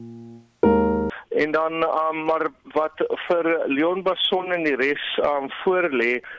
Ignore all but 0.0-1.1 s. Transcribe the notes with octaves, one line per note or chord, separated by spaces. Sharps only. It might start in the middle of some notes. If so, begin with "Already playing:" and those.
Already playing: A#2
D#2 D#3 G#3 A#4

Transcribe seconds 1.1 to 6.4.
En dan um maar wat vir Leon Basson en die res um voor lê,